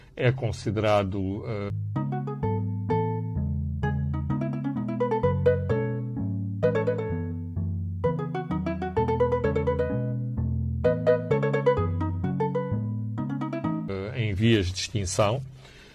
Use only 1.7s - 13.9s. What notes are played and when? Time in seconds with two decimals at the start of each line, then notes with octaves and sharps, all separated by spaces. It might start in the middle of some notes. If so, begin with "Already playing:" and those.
Already playing: G#2 D#3
1.96 C#3 G#3 B3 D#4
2.12 F#4
2.27 G#4
2.43 G#2 F#3 B3 A4
2.89 A2 E3 B3 A4
3.35 E2 C#3 G#3
3.82 E2 C#3 G#3 G#4
4.14 D#4
4.29 C#3 G#3 B3 D#4
4.41 E4
4.53 E4
4.64 C#4
4.76 B2 G#3 B3 D#4
4.88 E4
5.00 B4
5.11 A4
5.23 F#2 C#3 F#3 B4
5.46 B4 D#5
5.69 B2 G#3 C#4 A4 C#5
6.17 G#2 F#3 A3 C#4
6.63 A2 E3 G#3 C#4 B4 D#5
6.75 A4 C#5
6.87 B4 D#5
6.98 A4 C#5
7.10 F#2 E3 B3
7.56 F#2 E3 A3
8.04 C#3 E3 B3 B4
8.19 G#4
8.34 F#4
8.50 E2 D#3 F#3 D#4
8.66 E4
8.82 F#4
8.97 E2 B2 G#3 B3 A4
9.08 A4
9.20 B4
9.32 B4
9.44 E2 C#3 G#3 C#4 A4 C#5
9.55 A4 C#5
9.67 B4
9.79 B4 D#5
9.90 B2 G#3 C#4
10.37 E2 B2 A3
10.84 A2 E3 B3 B4 D#5
11.07 B4 D#5
11.30 C#3 G#3 C#4 A4 C#5
11.42 A4 C#5
11.53 A4 C#5
11.66 B4
11.77 F#2 E3 B3 G#4
12.00 D#4
12.23 C#3 F#3 C#4 F#4
12.40 A4
12.55 B4
12.71 A2 G#3 B3
13.18 C#3 G#3 B3 D#4
13.29 C#4
13.41 D#4
13.53 E4
13.64 E3 A3 C#4 D#4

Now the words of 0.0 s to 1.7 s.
é considerado